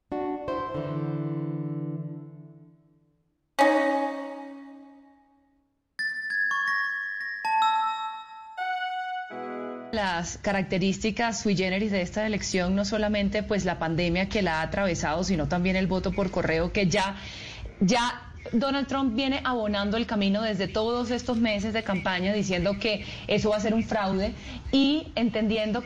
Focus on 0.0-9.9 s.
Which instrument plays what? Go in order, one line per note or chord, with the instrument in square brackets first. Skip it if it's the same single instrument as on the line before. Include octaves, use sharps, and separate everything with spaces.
[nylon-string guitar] D4 F#4
E4 C5
D3 E3
[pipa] C#4 D#4
[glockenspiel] A6
G#6
C#6
A#6
A#6
A5
E6
[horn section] F#5
B2 G#3 E4 G#4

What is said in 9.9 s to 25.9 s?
las características sui generis de esta elección, no solamente pues la pandemia que la ha atravesado, sino también el voto por correo que ya ya Donald Trump viene abonando el camino desde todos estos meses de campaña diciendo que eso va a ser un fraude y entendiendo